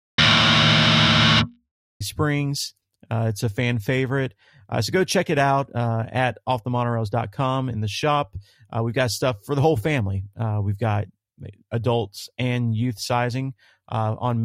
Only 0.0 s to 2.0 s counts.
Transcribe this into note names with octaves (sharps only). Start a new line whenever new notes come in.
D#2 A2